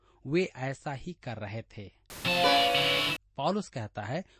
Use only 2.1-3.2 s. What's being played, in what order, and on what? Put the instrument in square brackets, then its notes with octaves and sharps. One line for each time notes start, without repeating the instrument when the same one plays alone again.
[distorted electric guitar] C3 A5 [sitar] F3
[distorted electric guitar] A2 D5 [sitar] C#4 B4
[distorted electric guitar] D3 E4